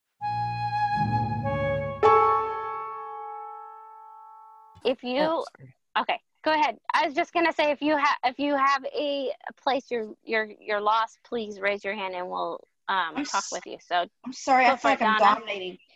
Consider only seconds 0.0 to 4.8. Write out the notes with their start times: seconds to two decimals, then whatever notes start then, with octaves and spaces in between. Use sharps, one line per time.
0.21 A#1 G#5
0.93 G#1 D2 A#2
1.44 D2 C#5
2.03 A4 G#5 C#6